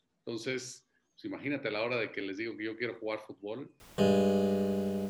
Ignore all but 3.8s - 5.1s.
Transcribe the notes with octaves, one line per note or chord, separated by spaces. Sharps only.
G2 G#3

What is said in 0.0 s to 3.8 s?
Entonces, pues imagínate a la hora de que les digo que yo quiero jugar fútbol,